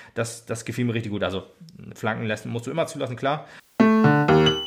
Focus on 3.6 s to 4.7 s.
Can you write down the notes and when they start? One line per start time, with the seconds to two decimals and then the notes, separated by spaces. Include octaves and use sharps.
3.80 A3
4.04 D3
4.28 D#2
4.46 F#7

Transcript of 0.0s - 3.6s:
Das, das gefiel mir richtig gut. Also Flanken lassen musst du immer zulassen, klar.